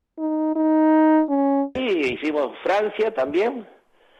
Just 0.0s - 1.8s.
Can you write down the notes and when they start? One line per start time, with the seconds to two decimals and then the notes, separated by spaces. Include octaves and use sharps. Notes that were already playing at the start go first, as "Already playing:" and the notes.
0.18 D#4
0.55 D#4
1.29 C#4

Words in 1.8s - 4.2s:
ahí hicimos Francia también,